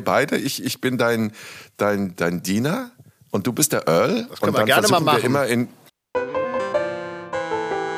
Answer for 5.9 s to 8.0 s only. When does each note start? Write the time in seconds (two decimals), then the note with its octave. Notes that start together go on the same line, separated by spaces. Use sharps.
6.15 C3 B4
6.30 D3 C5
6.44 B3
6.54 C5
6.59 G3
6.74 F3 D5
7.33 E3 C5
7.51 A4
7.71 G4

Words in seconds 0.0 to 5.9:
beide? Ich, ich bin dein, dein, dein Diener und du bist der Earl. Das können und wir gerne mal wir machen. immer in